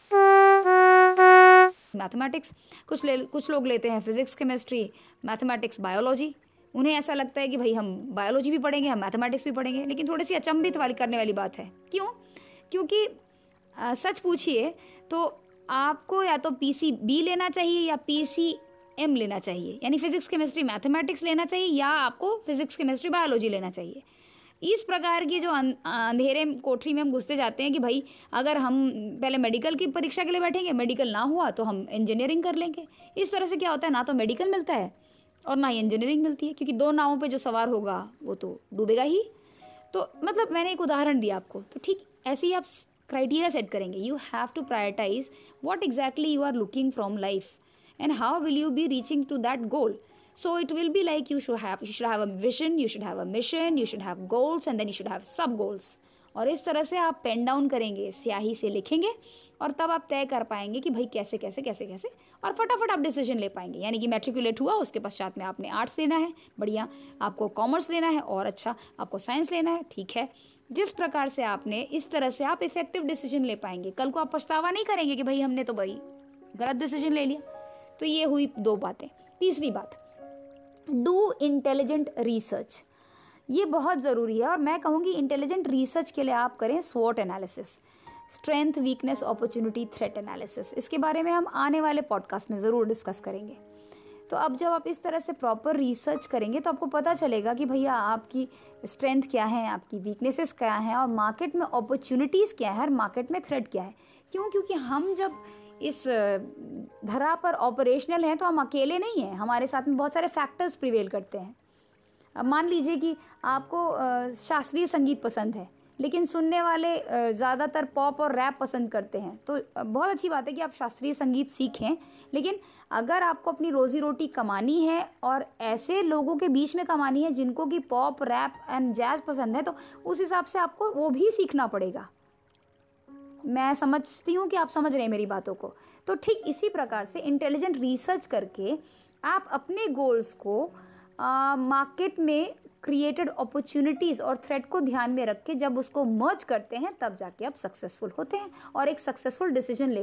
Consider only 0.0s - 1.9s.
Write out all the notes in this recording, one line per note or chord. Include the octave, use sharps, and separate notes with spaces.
G4
F#4
F#4